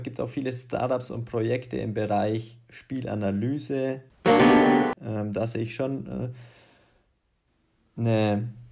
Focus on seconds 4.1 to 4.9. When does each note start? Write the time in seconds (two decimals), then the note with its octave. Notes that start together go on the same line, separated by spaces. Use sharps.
4.26 F#3 A#3 D4
4.39 D3 F#3 G#3 B3 D#4 G4